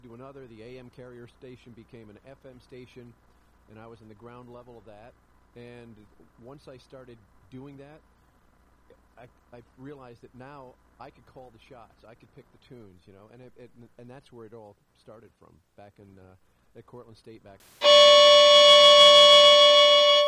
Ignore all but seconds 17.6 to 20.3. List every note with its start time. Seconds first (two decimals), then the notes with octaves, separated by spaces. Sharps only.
17.83 D5 C#6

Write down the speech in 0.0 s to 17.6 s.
to another. The AM carrier station became an FM station, and I was in the ground level of that. And once I started doing that, I, I realized that now I could call the shots. I could pick the tunes, you know, and it, it, and that's where it all started from back in uh, at Cortland State back